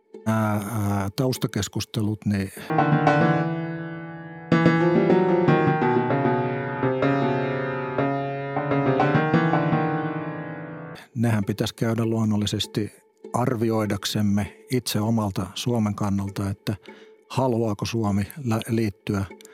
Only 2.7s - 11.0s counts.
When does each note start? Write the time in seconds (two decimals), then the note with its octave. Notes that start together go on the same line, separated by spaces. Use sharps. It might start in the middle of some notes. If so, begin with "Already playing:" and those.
Already playing: D#3 E3
2.78 D3
2.92 D#3
3.07 D3
3.21 E3
4.52 E3
4.65 E3
4.80 F3
4.95 G3
5.10 F#3
5.28 F3
5.48 D#3
5.67 D#3
5.81 B2
5.96 B2
6.10 C#3
6.25 B2
6.83 C3
7.02 C#3
7.22 B2
7.98 C#3
8.56 D3
8.71 C#3
8.86 C3
9.00 D3
9.15 D#3
9.34 E3
9.53 D3
9.72 D#3